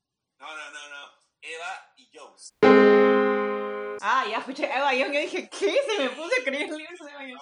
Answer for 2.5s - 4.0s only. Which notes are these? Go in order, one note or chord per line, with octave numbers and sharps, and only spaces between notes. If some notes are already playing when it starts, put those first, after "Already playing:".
G#3 C4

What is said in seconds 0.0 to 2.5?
no, no, no, no, Eva y Jones.